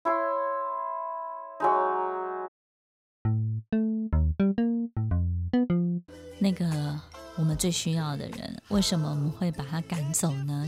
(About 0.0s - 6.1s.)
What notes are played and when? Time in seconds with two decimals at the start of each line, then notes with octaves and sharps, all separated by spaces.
0.05 E4 C#5 C6
1.60 F#3 G#3 D#4
3.25 A2
3.73 A3
4.13 D#2
4.40 G3
4.58 A#3
4.97 A2
5.11 F2
5.53 B3
5.70 F3